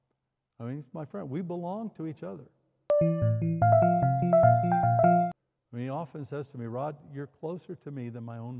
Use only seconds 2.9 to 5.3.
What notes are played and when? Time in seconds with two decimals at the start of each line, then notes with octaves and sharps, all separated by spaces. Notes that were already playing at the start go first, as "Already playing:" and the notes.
Already playing: D5
3.01 E3
3.22 A2
3.42 E3
3.62 A2 F5
3.72 E5
3.82 F3 F5
4.02 C3 F5
4.22 F3
4.33 E5
4.43 A#2 F5
4.63 F3
4.72 G5
4.83 A#2 F5
4.99 E5
5.04 F3 F5